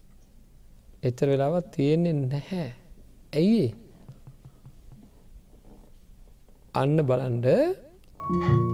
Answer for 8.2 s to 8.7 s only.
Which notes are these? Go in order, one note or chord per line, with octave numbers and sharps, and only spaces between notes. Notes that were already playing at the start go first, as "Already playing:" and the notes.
Already playing: C#6
F3
A#2